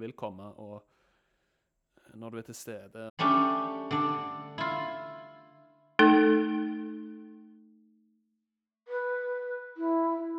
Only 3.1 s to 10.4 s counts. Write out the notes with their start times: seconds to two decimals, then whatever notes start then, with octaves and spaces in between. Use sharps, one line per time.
3.19 G3 A3 C#4 D4 G4
3.91 D3 D4
4.58 E4 F4
5.99 A3 D#4 A4
8.88 B4
9.77 E4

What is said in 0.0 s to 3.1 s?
vil komme. Og når du er til stede,